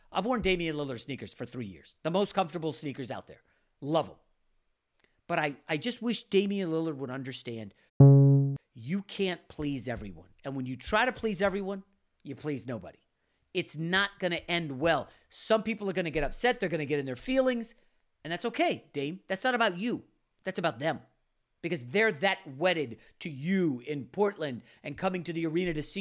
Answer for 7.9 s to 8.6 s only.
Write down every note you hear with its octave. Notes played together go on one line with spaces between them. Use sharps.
C#3